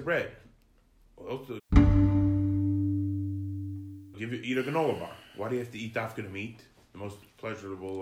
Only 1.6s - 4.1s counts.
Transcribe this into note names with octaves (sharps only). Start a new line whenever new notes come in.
G2 D4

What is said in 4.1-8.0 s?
give you eat a granola bar. Why do you have to eat dafka the meat, the most pleasurable